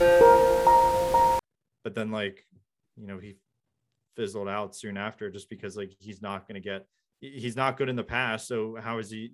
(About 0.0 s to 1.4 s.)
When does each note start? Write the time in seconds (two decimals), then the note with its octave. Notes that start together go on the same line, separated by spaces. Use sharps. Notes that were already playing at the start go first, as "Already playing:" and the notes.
Already playing: F3
0.21 A#4
0.67 A#5
1.14 A#5